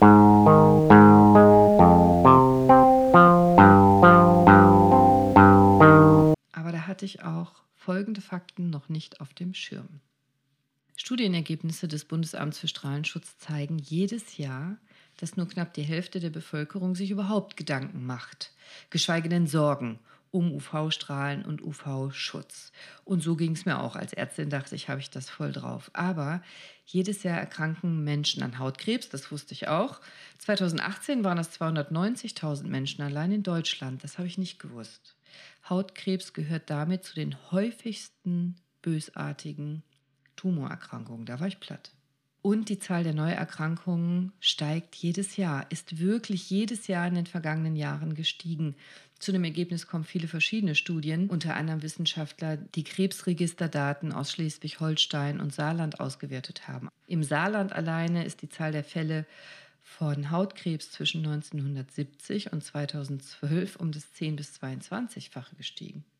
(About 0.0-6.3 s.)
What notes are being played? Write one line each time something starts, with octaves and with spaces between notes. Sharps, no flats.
G#2
D#3
G#2
G#3
F2
C3
C4
F3
G2
F3
G2
C4
G2
D#3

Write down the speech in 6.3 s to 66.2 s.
Aber da hatte ich auch folgende Fakten noch nicht auf dem Schirm. Studienergebnisse des Bundesamts für Strahlenschutz zeigen jedes Jahr, dass nur knapp die Hälfte der Bevölkerung sich überhaupt Gedanken macht, geschweige denn Sorgen um UV-Strahlen und UV-Schutz. Und so ging es mir auch. Als Ärztin dachte ich, habe ich das voll drauf. Aber jedes Jahr erkranken Menschen an Hautkrebs, das wusste ich auch. 2018 waren es 290.000 Menschen allein in Deutschland. Das habe ich nicht gewusst. Hautkrebs gehört damit zu den häufigsten bösartigen Tumorerkrankungen. Da war ich platt. Und die Zahl der Neuerkrankungen steigt jedes Jahr, ist wirklich jedes Jahr in den vergangenen Jahren gestiegen. Zu dem Ergebnis kommen viele verschiedene Studien, unter anderem Wissenschaftler, die Krebsregisterdaten aus Schleswig-Holstein und Saarland ausgewertet haben. Im Saarland alleine ist die Zahl der Fälle von Hautkrebs zwischen 1970 und 2012 um das 10 bis 22-fache gestiegen.